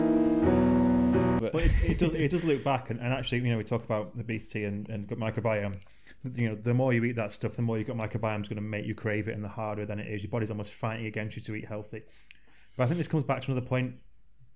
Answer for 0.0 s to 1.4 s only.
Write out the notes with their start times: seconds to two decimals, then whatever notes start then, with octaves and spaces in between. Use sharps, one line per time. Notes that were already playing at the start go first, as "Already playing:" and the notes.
Already playing: E3 A#3 D#4
0.42 E2 B2 F#3
1.13 E2 B2 F#3